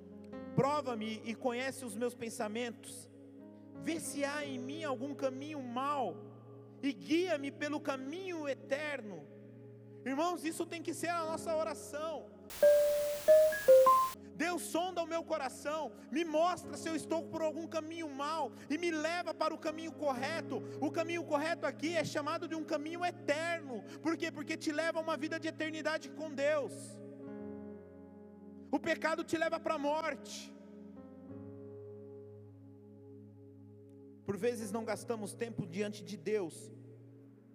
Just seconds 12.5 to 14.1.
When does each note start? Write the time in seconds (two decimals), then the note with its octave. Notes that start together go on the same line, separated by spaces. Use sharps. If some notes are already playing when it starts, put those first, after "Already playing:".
12.63 D5
13.28 D#5
13.52 G#6
13.68 C5
13.86 C6